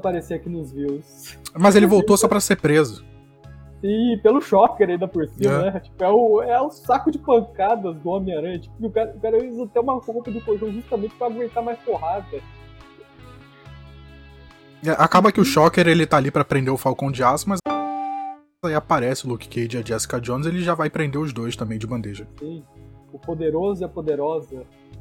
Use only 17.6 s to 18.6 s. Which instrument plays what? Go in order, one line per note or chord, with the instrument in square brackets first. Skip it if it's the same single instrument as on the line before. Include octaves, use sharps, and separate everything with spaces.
[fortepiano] D4 D6 [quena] G5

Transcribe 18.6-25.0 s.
aí aparece o Luke Cage e a Jessica Jones, ele já vai prender os dois também de bandeja. Sim. O poderoso e a poderosa